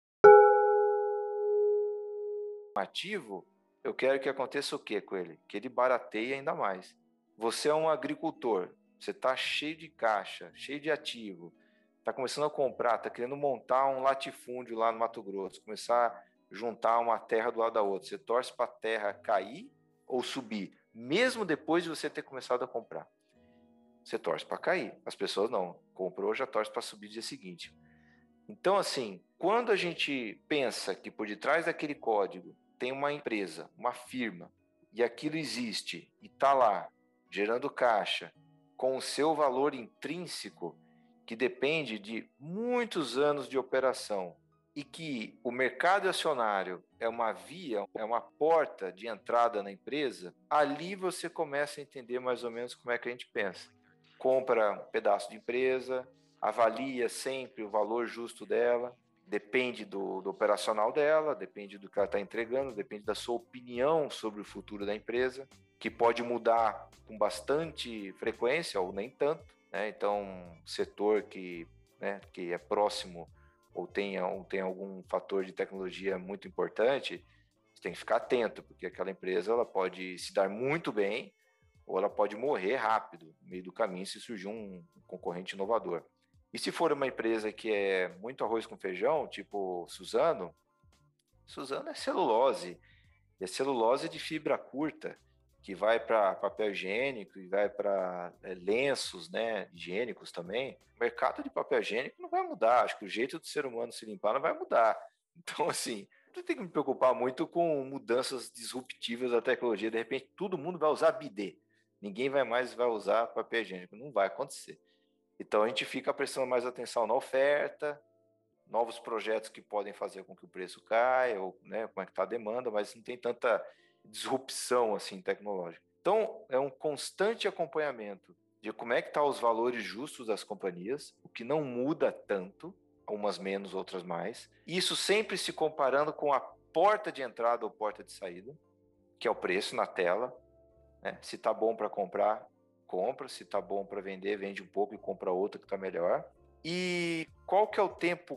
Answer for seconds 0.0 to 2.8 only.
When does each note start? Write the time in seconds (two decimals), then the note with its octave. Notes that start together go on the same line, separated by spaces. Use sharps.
0.24 G#4 B4 G#5 F#6